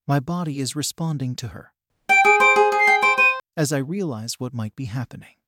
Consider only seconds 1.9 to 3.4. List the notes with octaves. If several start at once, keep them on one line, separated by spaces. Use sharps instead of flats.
G5 D7
G#4 D7
C5 D7
G#4
G#4
C7
G5
C5 D7
C5 D#7